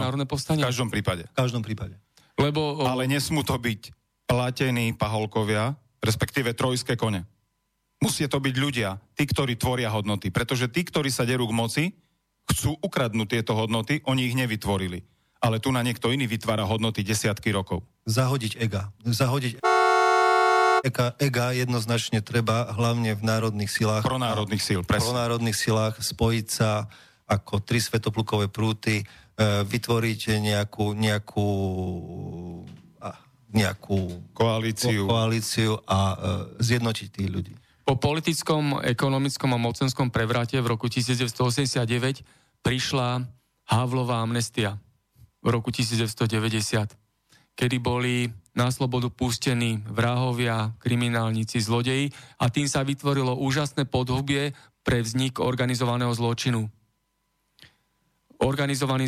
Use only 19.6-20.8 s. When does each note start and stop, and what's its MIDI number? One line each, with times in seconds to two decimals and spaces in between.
19.64 20.78 66
19.64 20.78 69
19.64 20.78 77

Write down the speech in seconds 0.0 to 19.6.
národné povstanie? v každom prípade. V každom prípade. Lebo, o... Ale nesmú to byť platení paholkovia, respektíve trojské kone. Musí to byť ľudia, tí, ktorí tvoria hodnoty. Pretože tí, ktorí sa derú k moci, chcú ukradnúť tieto hodnoty, oni ich nevytvorili. Ale tu na niekto iný vytvára hodnoty desiatky rokov. Zahodiť ega. Zahodiť